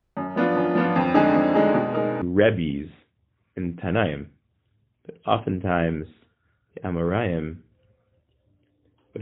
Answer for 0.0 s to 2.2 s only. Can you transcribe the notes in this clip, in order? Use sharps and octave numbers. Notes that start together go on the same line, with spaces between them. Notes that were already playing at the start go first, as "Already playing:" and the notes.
F#2
F3 B3 D4 F4
F#2
F3 B3 D4 F4
F2
D3 G#3 D#4 G#4
F2
D3 G#3 D#4 G#4
B2
G#3 D#4 A#4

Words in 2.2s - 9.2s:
Rebbe's in Tanaim, oftentimes the Amoraim would